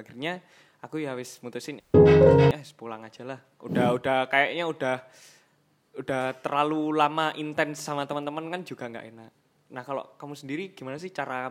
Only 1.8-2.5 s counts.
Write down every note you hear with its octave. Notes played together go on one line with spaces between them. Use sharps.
F2 D#3 G#4
C5
C#3 A#4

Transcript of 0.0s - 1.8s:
Akhirnya aku ya wis mutusin